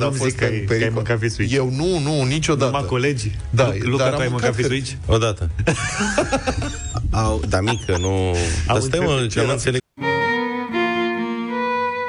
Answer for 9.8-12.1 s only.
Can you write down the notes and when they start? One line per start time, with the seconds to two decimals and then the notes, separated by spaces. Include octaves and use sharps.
9.99 C#3 A#4
10.29 B3
10.72 A#3 F4
11.14 A#3
11.50 B4